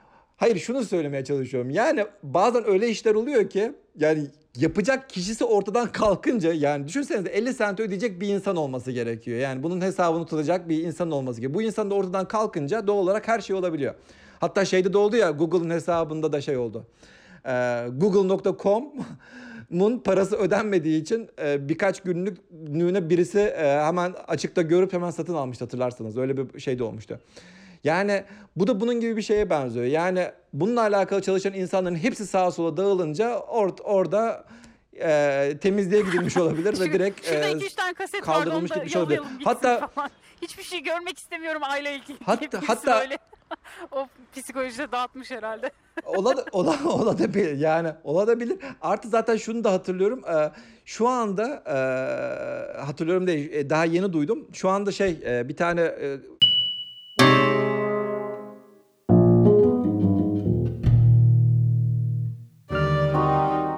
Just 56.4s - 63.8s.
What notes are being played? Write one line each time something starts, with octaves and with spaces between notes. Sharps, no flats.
F#7
C3 G#3 D#4 G4 C#5
A#1
G#3
B3
G#2
G2
G#2
D#1
A#2 D#3
D#2 D3 D#3 G3 D5 F6
C4 D#4 F#4 A#4